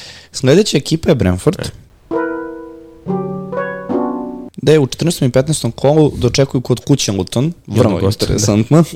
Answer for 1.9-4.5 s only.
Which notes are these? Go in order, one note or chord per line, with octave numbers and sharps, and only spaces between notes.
E4 A#4 B4
D3 F#3 G4
B4 C#5
B3 C#4 D4 F4 F#4